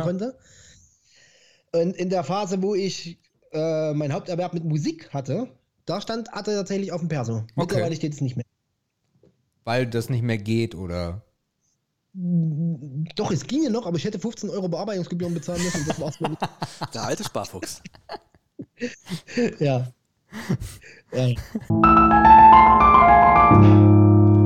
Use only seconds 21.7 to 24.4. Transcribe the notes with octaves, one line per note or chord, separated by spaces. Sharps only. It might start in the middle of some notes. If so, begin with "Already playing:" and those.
Already playing: A2 E3
E6
E6
G#5
A5
A5
C6
C6
D6
C6
F5
G#5
C6
D6
G#2 F3